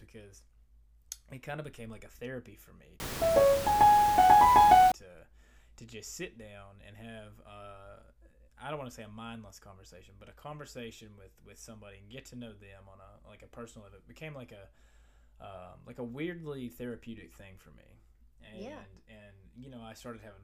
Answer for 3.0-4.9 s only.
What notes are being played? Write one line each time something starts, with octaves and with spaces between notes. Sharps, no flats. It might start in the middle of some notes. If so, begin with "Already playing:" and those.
E5
C#5
G#5
G#5
F#5
G#5
B5
G#5
F#5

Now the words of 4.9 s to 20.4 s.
to to just sit down and have uh, I don't want to say a mindless conversation, but a conversation with with somebody and get to know them on a like a personal level. It became like a um, like a weirdly therapeutic thing for me. And yeah. and you know, I started having